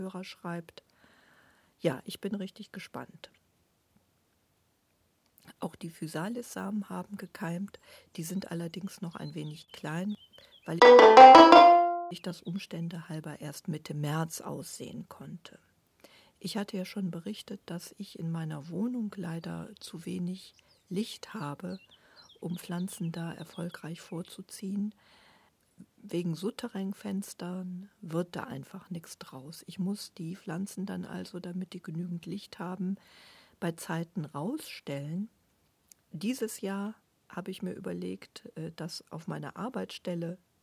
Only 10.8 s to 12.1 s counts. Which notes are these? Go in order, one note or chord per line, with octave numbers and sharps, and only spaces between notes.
B3
A3
C4
E4
F4